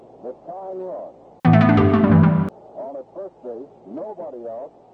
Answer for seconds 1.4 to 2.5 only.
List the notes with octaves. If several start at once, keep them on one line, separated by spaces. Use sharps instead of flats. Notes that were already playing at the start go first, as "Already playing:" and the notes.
A2 E3 B3
A3
B3
D4
G2 D3 G4
A3
G3
G2 E3
G3